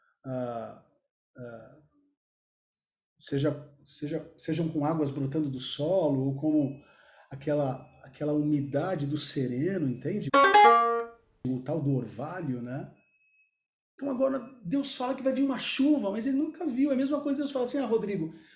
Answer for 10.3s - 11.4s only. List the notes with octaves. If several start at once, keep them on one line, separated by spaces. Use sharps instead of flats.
C#4
G4
G#4
A#3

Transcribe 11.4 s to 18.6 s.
O tal do orvalho, né? Então agora Deus fala que vai vir uma chuva, mas ele nunca viu. É a mesma coisa Deus fala assim: ah, Rodrigo,